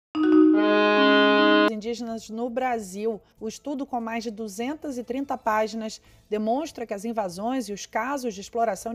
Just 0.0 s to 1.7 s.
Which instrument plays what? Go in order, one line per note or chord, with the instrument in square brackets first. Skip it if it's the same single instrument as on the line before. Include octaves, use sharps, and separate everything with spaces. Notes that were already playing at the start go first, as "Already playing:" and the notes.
[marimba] D#4
F#4
D#4
[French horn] G#3
[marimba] C#4
D#4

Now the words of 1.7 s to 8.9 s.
indígenas no Brasil. O estudo, com mais de 230 páginas, demonstra que as invasões e os casos de exploração